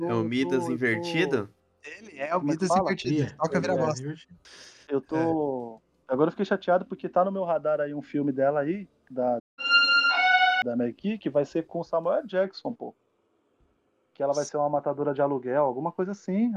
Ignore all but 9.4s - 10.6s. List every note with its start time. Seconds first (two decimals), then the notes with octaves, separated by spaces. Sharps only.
9.63 F6
10.15 F#5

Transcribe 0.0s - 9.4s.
é, é o Midas tô- invertido? Ele é o Como é Midas fala? invertido. Toca vira é. bosta. Eu tô. Agora eu fiquei chateado porque tá no meu radar aí um filme dela aí, da,